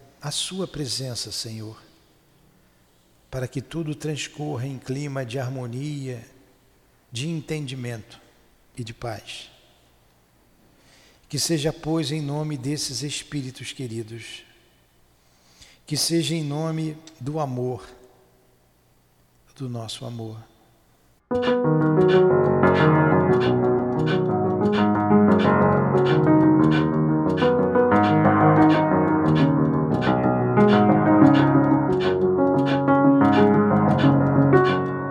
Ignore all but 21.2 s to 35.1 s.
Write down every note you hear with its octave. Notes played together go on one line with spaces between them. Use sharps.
B3
B3
D#3
D#3
F#3
F#3
F#1
F#1
F#2
D#3
D#3
F#2
B2
B1
B2
B2
D#3
F#3
G#2
F#3
G#3
G#2
G#2
G#3
F#2
F#1
F#1
F#1
F#3
D#3
D#4
D#4
D#2
D#2
D#2
D#3
F#2
B3
F#2
B3
G#2
D#3
G#1
D#3
D#4
D#4
F#2
D#4
D#2
C#3
D#2
D#2
B1
B1
B1
B2
G#3
G#2
G#1
D#4
C#3
C#2
C#3
C#3
F#3
F#2
F#3
C#4
C#3
C#4
C#4
C#3
G#2
G#3
G#3
G#1
F#1
C#3
F#1
C#3
F#4
F#2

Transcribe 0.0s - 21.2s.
a Sua presença, Senhor, para que tudo transcorra em clima de harmonia, de entendimento e de paz. Que seja, pois, em nome desses Espíritos queridos, que seja em nome do amor do nosso amor,